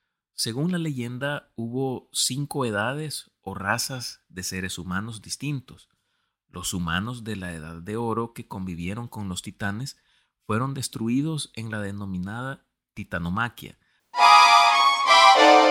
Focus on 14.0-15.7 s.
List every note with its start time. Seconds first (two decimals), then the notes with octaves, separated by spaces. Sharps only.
14.18 F5 G#5 A#5 B5 D6 D#6
14.72 C#6
15.05 E5 G5 B5 C6 D6
15.36 D#4 A4 C5 D5 F5 F#5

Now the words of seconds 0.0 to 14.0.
Según la leyenda, hubo cinco edades o razas de seres humanos distintos. Los humanos de la Edad de Oro que convivieron con los titanes fueron destruidos en la denominada titanomaquia,